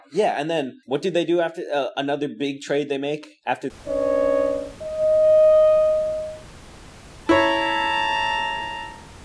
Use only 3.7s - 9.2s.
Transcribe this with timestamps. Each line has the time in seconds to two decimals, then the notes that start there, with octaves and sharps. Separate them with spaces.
3.87 C#4 D4 B4 C#5 D#5
4.82 D#5
7.29 E4 C#5 A5 A#5